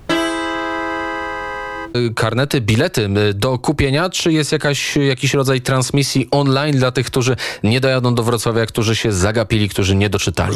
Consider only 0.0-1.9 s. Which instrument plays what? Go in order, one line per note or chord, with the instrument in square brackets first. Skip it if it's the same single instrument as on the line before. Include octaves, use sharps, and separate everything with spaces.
[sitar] E4 [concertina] G#4 C5 B5